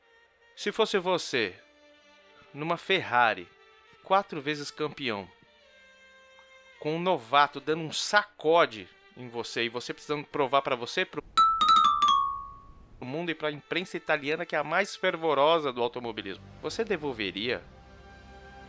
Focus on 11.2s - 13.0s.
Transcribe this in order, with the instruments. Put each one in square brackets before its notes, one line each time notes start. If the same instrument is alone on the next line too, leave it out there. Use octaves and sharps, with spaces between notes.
[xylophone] E6
D#6
E6
D#6
D6
D6
C#6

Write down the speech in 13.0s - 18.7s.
o mundo e para a imprensa italiana que é a mais fervorosa do automobilismo, você devolveria?